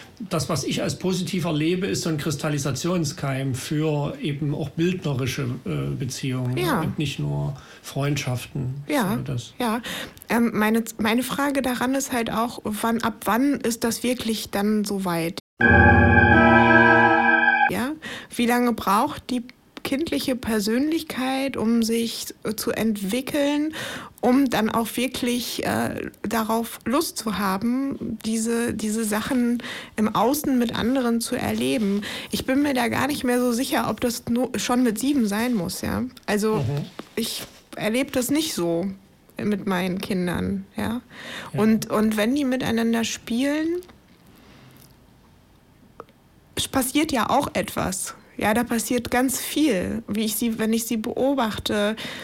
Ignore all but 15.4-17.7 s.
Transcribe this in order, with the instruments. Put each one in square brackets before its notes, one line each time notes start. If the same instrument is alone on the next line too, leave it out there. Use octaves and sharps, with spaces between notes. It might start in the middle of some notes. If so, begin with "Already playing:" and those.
[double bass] E2 G2 [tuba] A#2 [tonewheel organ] G5 G#5
[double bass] A#3 E4